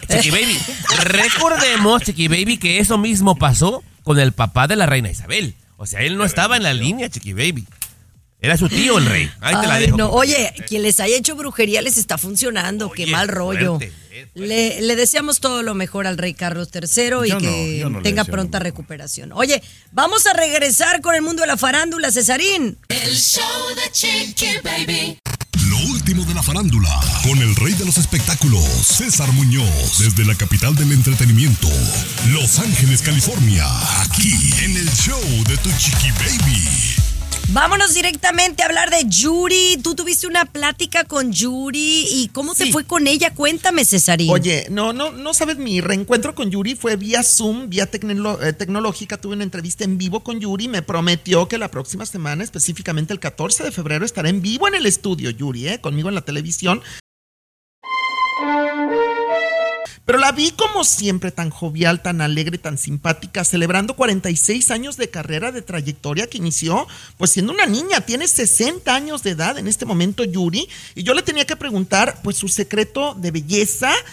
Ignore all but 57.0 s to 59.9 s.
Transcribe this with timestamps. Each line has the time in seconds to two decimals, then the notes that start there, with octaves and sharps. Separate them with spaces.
57.87 C6
58.42 D4
58.91 A#4
59.30 E5